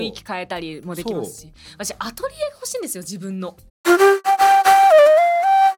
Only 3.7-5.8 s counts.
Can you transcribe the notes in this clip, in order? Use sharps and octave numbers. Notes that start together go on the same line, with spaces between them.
F4
G4
G5
G5
G5
D#5
D5
D#5
F5
G5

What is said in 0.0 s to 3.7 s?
雰囲気変えたりもできますし、私アトリエが欲しいんですよ自分の。